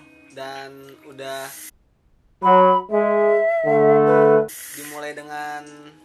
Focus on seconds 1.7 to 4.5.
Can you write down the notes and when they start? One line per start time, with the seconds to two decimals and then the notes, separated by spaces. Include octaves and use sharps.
2.43 F#3 B5
2.90 G#3 E5
3.65 D3 A3
4.06 B4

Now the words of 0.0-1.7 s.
dan udah